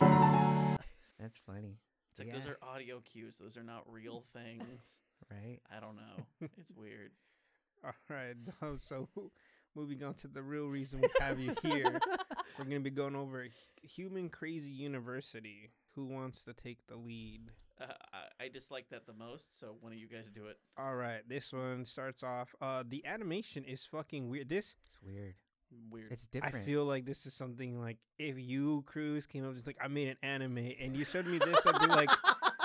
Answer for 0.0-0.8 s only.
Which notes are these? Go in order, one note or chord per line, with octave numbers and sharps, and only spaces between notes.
D3 F#3 A3 B5
A#5
A5
G#5